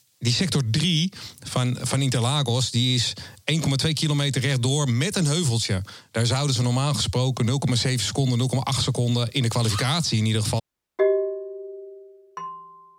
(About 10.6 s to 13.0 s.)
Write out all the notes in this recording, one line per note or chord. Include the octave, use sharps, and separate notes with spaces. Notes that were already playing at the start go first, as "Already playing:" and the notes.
F#4 G4 D#5
C6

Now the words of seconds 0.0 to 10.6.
die sector 3 van, van Interlagos, die is 1,2 kilometer rechtdoor met een heuveltje. Daar zouden ze normaal gesproken 0,7 seconden, 0,8 seconden in de kwalificatie in ieder geval